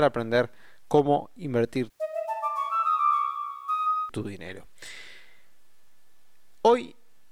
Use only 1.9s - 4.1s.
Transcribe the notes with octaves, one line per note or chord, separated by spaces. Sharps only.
D#5
E5
A5
D6
C#6
E6
D#6
D6
C#6
D#6